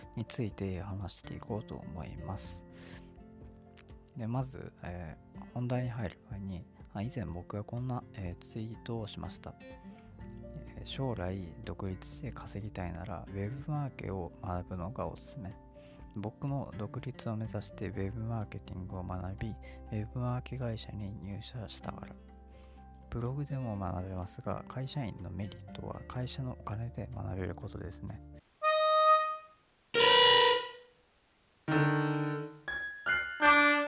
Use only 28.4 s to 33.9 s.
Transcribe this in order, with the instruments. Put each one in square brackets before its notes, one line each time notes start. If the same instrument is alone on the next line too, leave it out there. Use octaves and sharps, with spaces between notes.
[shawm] D#5
[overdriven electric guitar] A#4 B4
[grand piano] D3 D#3
G#6
F6 F#6 C7
[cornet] D4 [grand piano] D6 G6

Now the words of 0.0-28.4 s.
について話していこうと思います。でまず、えー本題に入る前にあ以前僕がこんな、えーツイートをしました。将来独立して稼ぎたいなら Web マーケを学ぶのがおすすめ。僕も独立を目指して Web マーケティングを学び Web マーケ会社に入社したから。ブログでも学べますが会社員のメリットは会社のお金で学べることですね。